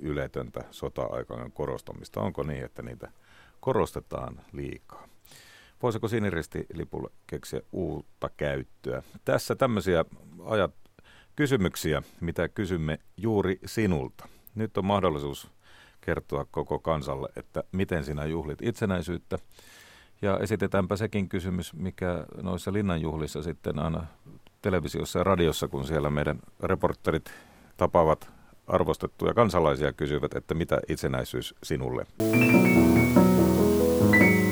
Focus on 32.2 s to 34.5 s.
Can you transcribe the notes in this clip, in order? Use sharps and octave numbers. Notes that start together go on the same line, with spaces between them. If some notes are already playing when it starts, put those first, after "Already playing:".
Already playing: A2
B2 D7
E7
F#3 D7
C#7
E2
B2 C#7
F#3
E2
G#3
B3
G#2
B6
F#3 C#7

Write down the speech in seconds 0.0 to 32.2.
yletöntä sota-aikainen korostamista? Onko niin, että niitä korostetaan liikaa. Voisiko siniristilipulle keksiä uutta käyttöä? Tässä tämmöisiä ajat, kysymyksiä, mitä kysymme juuri sinulta. Nyt on mahdollisuus kertoa koko kansalle, että miten sinä juhlit itsenäisyyttä. Ja esitetäänpä sekin kysymys, mikä noissa linnanjuhlissa sitten aina televisiossa ja radiossa, kun siellä meidän reporterit tapaavat arvostettuja kansalaisia kysyvät, että mitä itsenäisyys sinulle